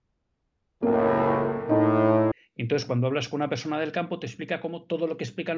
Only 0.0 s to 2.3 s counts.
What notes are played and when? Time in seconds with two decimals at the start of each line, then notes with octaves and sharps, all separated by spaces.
0.83 F#1 C#2 A2 A#3
1.69 A2 D#4